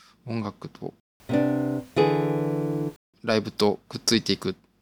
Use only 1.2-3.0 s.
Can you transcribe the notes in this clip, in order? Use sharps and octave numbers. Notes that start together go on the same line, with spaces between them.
C3 B3 D4
D3 E3 G#4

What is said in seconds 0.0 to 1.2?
音楽と